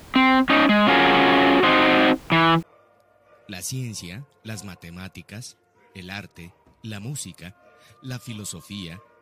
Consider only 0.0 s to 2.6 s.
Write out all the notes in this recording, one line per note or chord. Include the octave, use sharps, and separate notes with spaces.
C4
C#4 D#4
G#3
C#4 F4 F#4 G#4 A#4
C4 D#4 F#4 C5
E3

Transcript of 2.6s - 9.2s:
La ciencia, las matemáticas, el arte, la música, la filosofía,